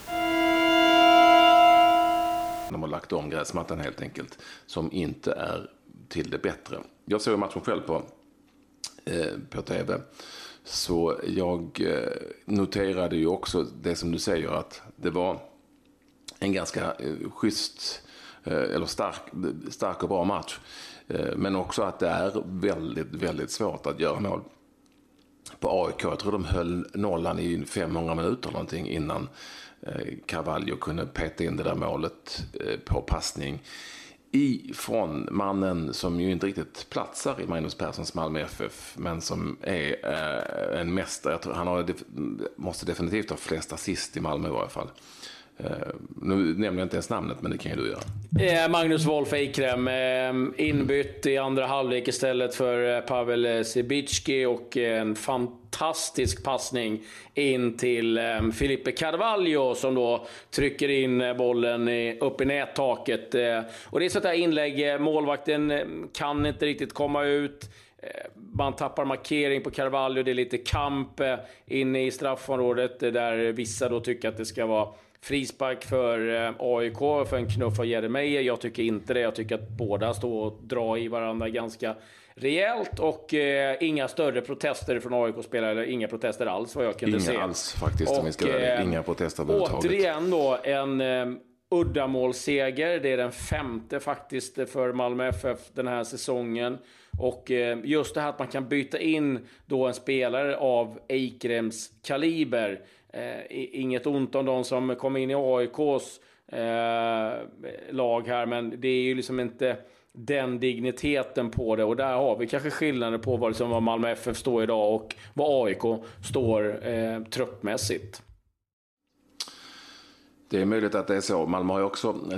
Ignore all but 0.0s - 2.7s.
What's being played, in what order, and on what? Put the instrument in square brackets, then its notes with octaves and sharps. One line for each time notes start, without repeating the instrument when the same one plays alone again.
[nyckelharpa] E4 F5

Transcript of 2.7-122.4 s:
de har lagt om gräsmattan helt enkelt. Som inte är till det bättre. Jag såg matchen själv på, eh, på tv. Så jag eh, noterade ju också det som du säger att det var en ganska eh, schysst eh, eller stark, stark och bra match. Men också att det är väldigt, väldigt svårt att göra mål på AIK. Jag tror de höll nollan i 500 minuter någonting innan Carvalho kunde peta in det där målet på passning ifrån mannen som ju inte riktigt platsar i Magnus Perssons Malmö FF, men som är eh, en mästare. Han har, måste definitivt ha flest assist i Malmö i varje fall. Eh, nu nämner jag inte ens namnet, men det kan ju du göra. Eh, Magnus Wolf Eikrem eh, inbytt i andra halvlek istället för Pavel Sibicki och en fantastisk passning in till Filipe Carvalho som då trycker in bollen upp i nättaket. Och det är sånt där inlägg, målvakten kan inte riktigt komma ut. Man tappar markering på Carvalho, det är lite kamp inne i straffområdet där vissa då tycker att det ska vara frispark för eh, AIK för en knuff av Jeremejeff. Jag tycker inte det. Jag tycker att båda står och drar i varandra ganska rejält och eh, inga större protester från AIK-spelare, eller inga protester alls vad jag kunde se. Inga alls faktiskt, om vi ska Och, eh, Inga protester överhuvudtaget. Återigen då en eh, uddamålsseger. Det är den femte faktiskt för Malmö FF den här säsongen. Och eh, just det här att man kan byta in då en spelare av Eikrems kaliber. Eh, inget ont om de som kom in i AIKs eh, lag här, men det är ju liksom inte den digniteten på det. Och där har vi kanske skillnader på vad, liksom, vad Malmö FF står idag och vad AIK står eh, truppmässigt. Det är möjligt att det är så. Malmö har ju också